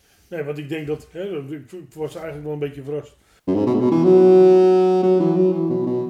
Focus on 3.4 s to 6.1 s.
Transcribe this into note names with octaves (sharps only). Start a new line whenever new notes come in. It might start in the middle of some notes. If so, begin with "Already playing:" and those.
F#2
G#2
B2
G#2
B2
E3
F#3
F#3
E3
F#3
E3
B2
B2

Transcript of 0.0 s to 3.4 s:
Nee, want ik denk dat, hè, ik was eigenlijk wel een beetje verrast